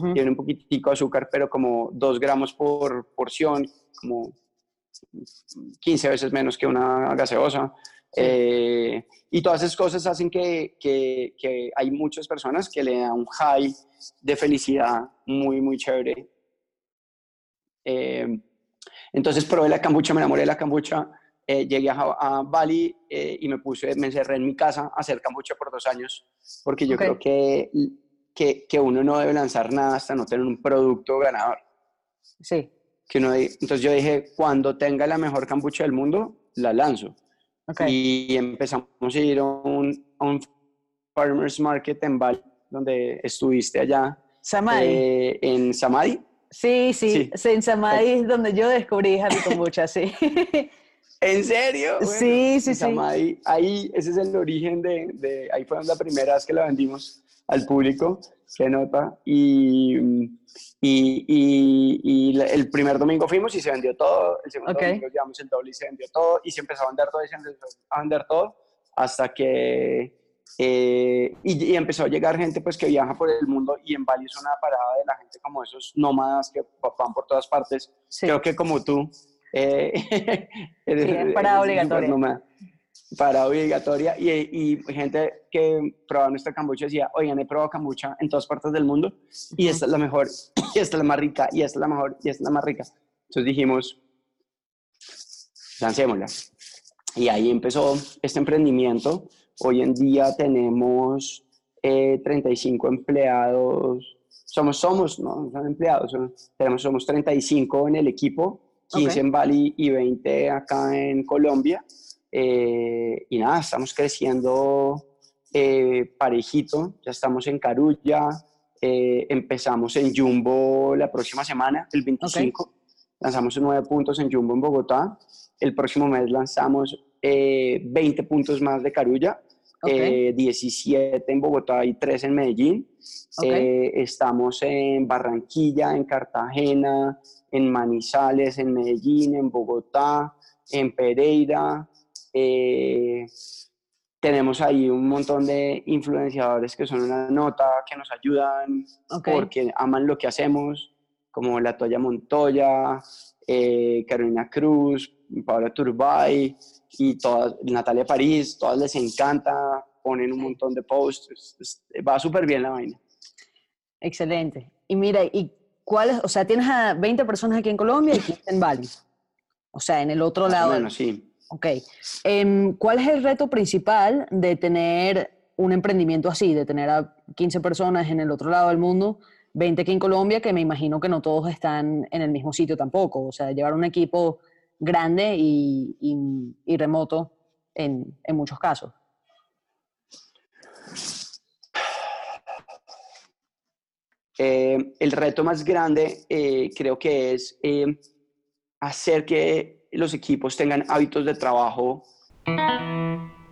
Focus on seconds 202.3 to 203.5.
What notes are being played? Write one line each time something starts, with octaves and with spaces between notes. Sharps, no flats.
E3
D#4
B3
E3